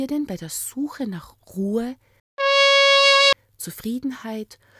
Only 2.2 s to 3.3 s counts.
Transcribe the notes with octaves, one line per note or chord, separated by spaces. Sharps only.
C#5